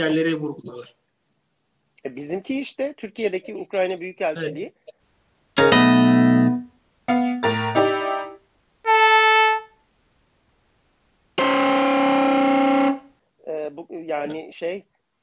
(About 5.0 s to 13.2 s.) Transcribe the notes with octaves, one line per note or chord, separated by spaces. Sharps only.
C#3 C#4 D#4 A#4
B1 A3 B3 B4 D#5
B3 F5
A2 A#4 A6
D#4 E4 G4 D5
A4 A5
C#4 C5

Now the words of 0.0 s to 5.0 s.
yerlere vurguluyorlar. E, bizimki işte Türkiye'deki Ukrayna Büyükelçiliği.